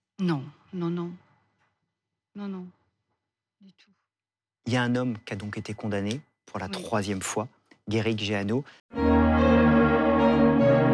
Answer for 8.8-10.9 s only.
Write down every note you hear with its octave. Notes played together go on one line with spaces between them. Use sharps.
D#2 D#3 A#3 C#4 A#4
C5
A#4
C2 C3 D#3 A#3 C#4 C#5